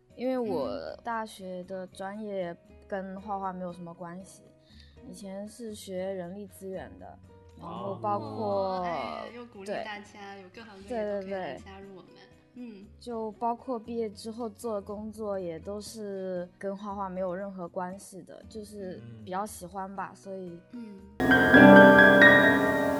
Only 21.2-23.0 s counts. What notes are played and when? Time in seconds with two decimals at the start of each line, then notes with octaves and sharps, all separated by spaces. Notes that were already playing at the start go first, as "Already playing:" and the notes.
Already playing: D2 C3 F3 C4 G#6 A#6
21.31 G6
21.53 C3 G3 D4 G#6
21.76 G6
21.98 G#6
22.22 A#6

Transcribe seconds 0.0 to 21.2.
因为我大学的专业跟画画没有什么关系，以前是学人力资源的。然后包括，又鼓励大家有各行各业都可以加入我们。嗯，就包括毕业之后做的工作也都是跟画画没有任何关系的，就是比较喜欢吧，所以嗯